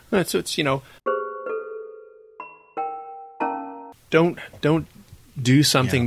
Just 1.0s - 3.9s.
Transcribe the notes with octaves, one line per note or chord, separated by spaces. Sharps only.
G4 G#4 B4 C5
A4 B4
B5
A#4 G5
C#4 A#4 F5 A5 A#5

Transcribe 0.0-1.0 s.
so it's you know